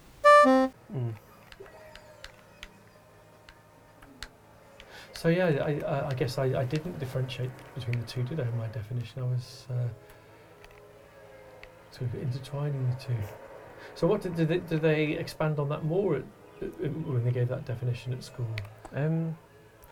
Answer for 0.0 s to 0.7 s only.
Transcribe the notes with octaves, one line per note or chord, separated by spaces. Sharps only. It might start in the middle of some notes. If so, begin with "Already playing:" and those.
D5
C4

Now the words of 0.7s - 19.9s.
Mm. So yeah, I, I, guess I, I didn't differentiate between the two, did I? In my definition, I was uh, sort of intertwining the two. So what did, did, they, did they expand on that more at- when they gave that definition at school? Um,